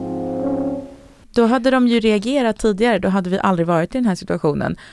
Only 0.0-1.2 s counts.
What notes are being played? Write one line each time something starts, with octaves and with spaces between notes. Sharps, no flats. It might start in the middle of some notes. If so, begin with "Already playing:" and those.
Already playing: G#2 F3 C4
C#4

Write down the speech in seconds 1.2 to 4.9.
Då hade de ju reagerat tidigare, då hade vi aldrig varit i den här situationen.